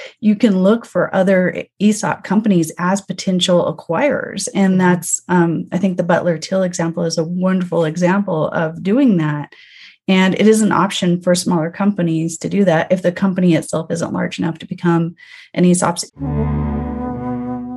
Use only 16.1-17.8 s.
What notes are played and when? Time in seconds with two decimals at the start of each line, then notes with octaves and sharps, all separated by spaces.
16.19 D2 D3 C#4
16.27 B3
16.35 A3
16.43 B3
17.12 B2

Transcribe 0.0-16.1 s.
You can look for other ESOP companies as potential acquirers. And mm-hmm. that's, um, I think the Butler Till example is a wonderful example of doing that. And it is an option for smaller companies to do that if the company itself isn't large enough to become an ESOPs.